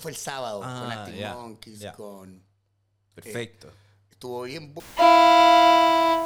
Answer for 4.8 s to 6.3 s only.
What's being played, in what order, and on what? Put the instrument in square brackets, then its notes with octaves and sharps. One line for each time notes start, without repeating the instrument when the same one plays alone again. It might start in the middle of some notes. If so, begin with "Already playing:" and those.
[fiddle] E4 [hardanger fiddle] F5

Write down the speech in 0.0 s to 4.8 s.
fue el sábado, Ah, con Arctic ya, Monkeys, ya. con... Perfecto. Estuvo bien,